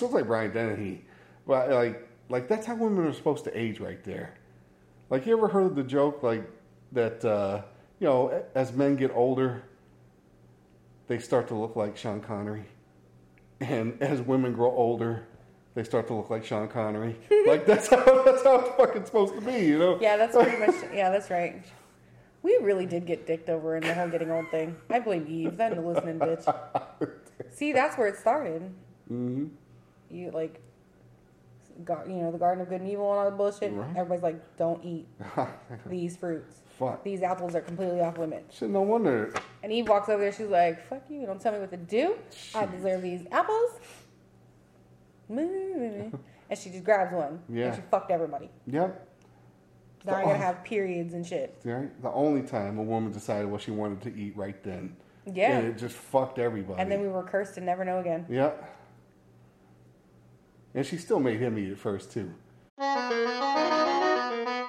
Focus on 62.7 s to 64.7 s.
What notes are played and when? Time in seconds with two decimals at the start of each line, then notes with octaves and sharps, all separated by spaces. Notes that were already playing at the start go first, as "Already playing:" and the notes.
62.80 C#4
62.96 B3
63.10 A#3
63.25 B3
63.41 C#4
63.55 B3 D#4
63.64 F4
63.70 B3 D#4
63.85 C#4 F4
64.00 D#4 F#4
64.15 B3
64.30 A#3
64.46 B3